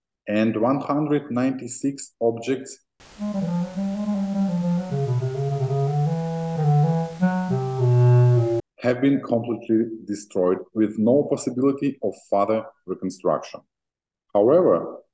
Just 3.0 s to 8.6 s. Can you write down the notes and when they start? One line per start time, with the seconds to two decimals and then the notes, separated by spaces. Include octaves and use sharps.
3.19 G#3
3.34 G3
3.41 E3
3.48 F3
3.62 F#3
3.76 G3
3.96 G#3
4.06 G#3
4.15 G3
4.34 G3
4.48 F3
4.63 F3
4.78 F#3
4.91 C#3
5.06 B2
5.20 C3
5.35 C#3
5.50 C#3
5.59 C3
5.69 C#3
5.88 D3
6.06 E3
6.57 D#3
6.64 D3
6.84 E3
7.21 F#3
7.50 C3
7.79 B2
8.37 A#2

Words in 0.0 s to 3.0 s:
and 196 objects